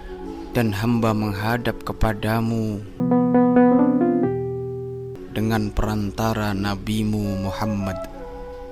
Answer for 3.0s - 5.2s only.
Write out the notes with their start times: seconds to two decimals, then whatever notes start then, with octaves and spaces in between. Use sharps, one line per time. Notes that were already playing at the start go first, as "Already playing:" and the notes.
Already playing: D2 C3 F3 B3
3.11 B3
3.34 B3
3.56 B3
3.72 C4
3.79 D4
4.01 F4
4.23 E2 B2 G4